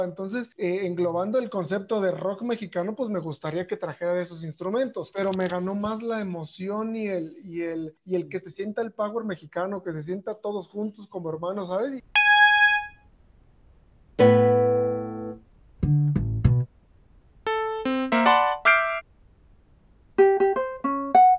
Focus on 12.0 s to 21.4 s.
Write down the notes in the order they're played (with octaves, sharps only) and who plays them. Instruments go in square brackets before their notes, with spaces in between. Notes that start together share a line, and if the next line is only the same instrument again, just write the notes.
[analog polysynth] G#5
[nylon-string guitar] A2 B3 B4
[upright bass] D3
A1
B2
[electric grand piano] A4
C4
A#3 A#4 C5 E5
D5 F#5 A5 B5 C6
E5 D6 F6 G6 C7 D7
[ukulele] G4
G4
C5
C#4
F#5